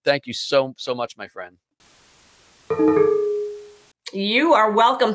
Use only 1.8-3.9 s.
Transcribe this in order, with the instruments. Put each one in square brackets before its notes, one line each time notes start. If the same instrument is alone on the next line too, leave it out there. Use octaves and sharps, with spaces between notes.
[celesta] A4
D#4
A4
G#4